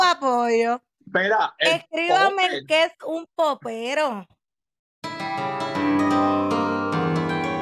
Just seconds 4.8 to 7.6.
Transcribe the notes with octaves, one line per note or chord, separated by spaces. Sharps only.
E4
G3
C#3
E4
G2
D#5
C4
A#3
E2
E4
G5
C#5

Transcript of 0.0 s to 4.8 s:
tu apoyo, Mira, popper, qué es un popero.